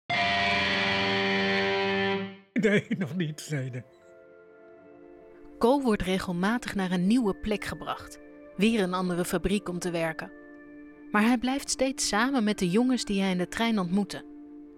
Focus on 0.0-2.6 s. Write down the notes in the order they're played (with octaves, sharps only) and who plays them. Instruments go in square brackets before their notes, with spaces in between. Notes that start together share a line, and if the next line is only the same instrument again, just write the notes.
[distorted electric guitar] G3 F5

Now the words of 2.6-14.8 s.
nee, nog niet. Nee, nee. Co wordt regelmatig naar een nieuwe plek gebracht. Weer een andere fabriek om te werken. Maar hij blijft steeds samen met de jongens die hij in de trein ontmoette.